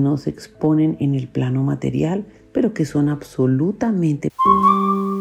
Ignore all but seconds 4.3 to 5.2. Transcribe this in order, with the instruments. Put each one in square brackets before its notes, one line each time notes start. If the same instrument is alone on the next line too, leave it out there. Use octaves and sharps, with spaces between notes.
[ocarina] C6
[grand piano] G3 [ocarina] C#6
[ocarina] C#6
D6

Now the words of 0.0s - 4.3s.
no se exponen en el plano material, pero que son absolutamente